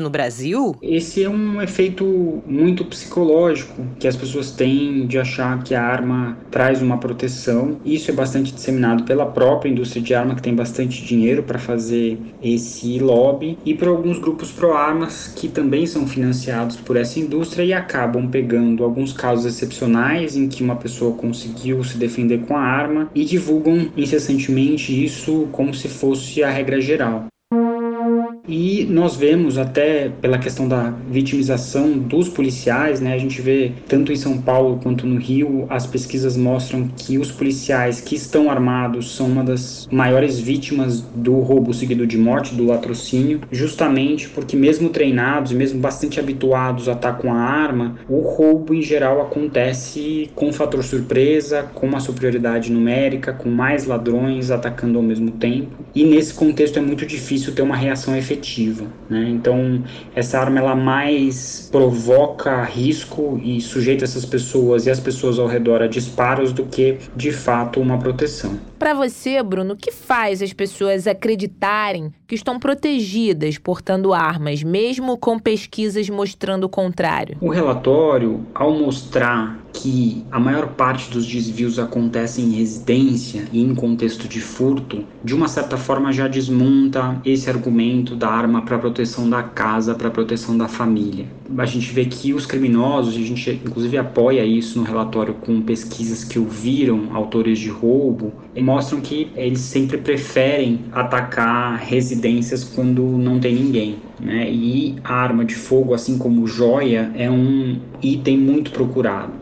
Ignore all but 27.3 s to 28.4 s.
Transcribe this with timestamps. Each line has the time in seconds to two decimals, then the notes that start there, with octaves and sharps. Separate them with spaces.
27.52 A#3